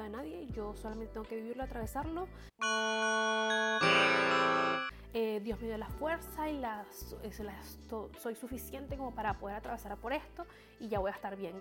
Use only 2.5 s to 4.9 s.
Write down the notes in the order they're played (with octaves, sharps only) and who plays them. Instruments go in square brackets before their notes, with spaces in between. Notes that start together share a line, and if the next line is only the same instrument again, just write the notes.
[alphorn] A3 [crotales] C#6 F#6 F#7
[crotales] F#6
G#6
[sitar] E2 A2 G3 [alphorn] C4 [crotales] D6 D7
[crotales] E6